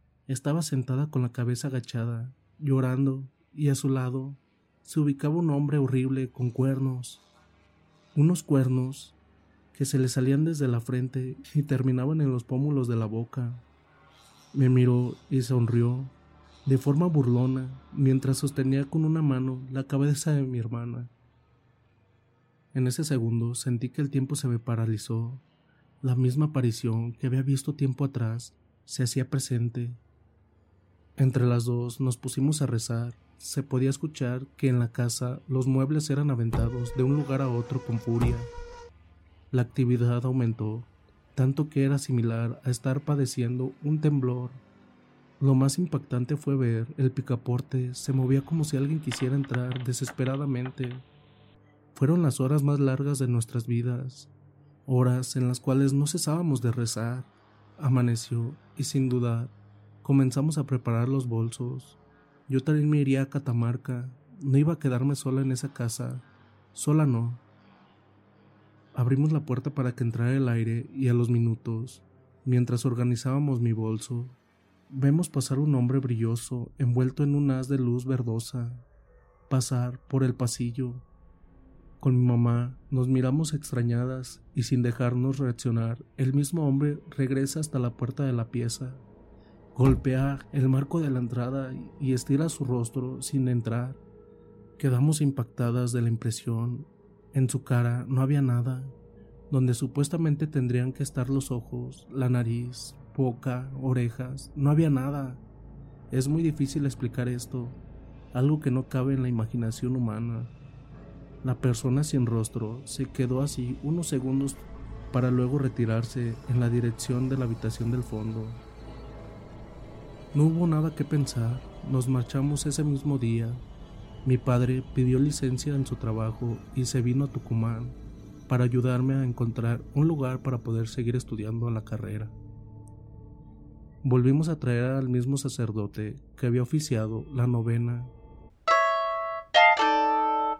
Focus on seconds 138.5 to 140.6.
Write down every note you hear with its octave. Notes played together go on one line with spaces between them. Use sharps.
C#5 E5
D#5 F5 A5
D#4 A4 D5